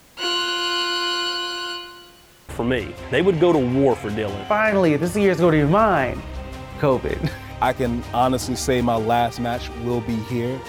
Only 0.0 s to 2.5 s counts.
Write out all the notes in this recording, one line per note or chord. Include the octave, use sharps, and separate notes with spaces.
F4 F#6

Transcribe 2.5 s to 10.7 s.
for me. They would go to war for Dylan. Finally, this year's going to be mine. COVID. I can honestly say my last match will be here